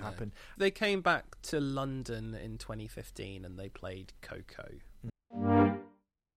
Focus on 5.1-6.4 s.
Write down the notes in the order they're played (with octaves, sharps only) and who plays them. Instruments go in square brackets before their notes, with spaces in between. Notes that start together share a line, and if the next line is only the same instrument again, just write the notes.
[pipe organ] G2 G3 A#3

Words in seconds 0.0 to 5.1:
happened. They came back to London in 2015 and they played KOKO Mm.